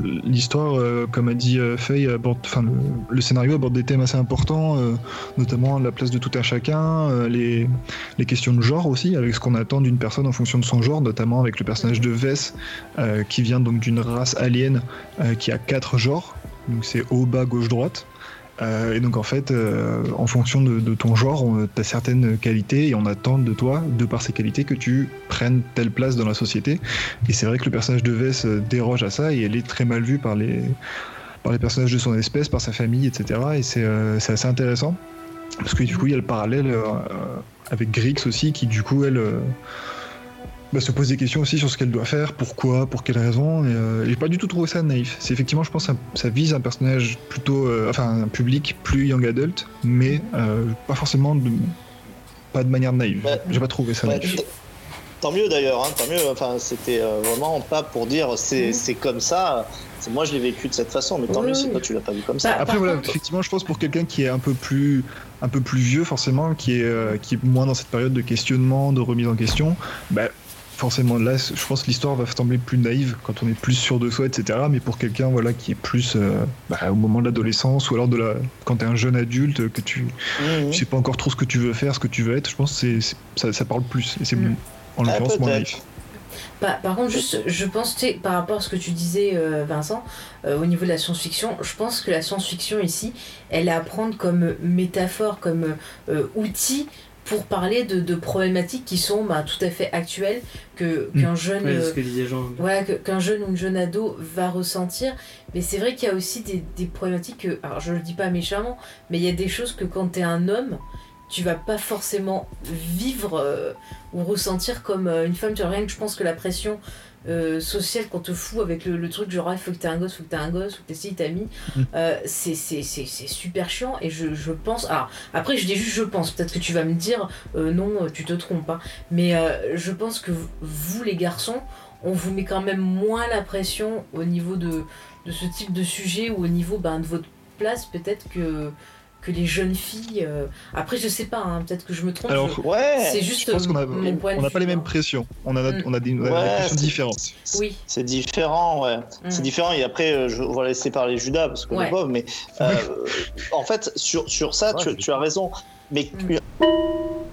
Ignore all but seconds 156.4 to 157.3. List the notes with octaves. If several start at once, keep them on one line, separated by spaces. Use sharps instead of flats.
E4 F4 D#5 B5 A#6 F#7